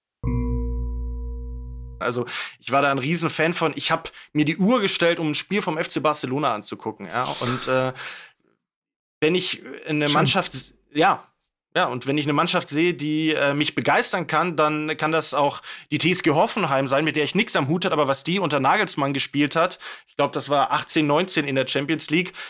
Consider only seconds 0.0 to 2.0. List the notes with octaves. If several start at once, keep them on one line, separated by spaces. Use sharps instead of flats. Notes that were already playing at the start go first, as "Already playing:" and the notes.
A#1 B2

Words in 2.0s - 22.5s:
Also ich war da ein riesen Fan von. Ich habe mir die Uhr gestellt, um ein Spiel vom FC Barcelona anzugucken. Ja? Und äh, wenn ich eine Schön. Mannschaft, ja, ja, und wenn ich eine Mannschaft sehe, die äh, mich begeistern kann, dann kann das auch die TSG Hoffenheim sein, mit der ich nichts am Hut hat, aber was die unter Nagelsmann gespielt hat, ich glaube, das war 18, 19 in der Champions League,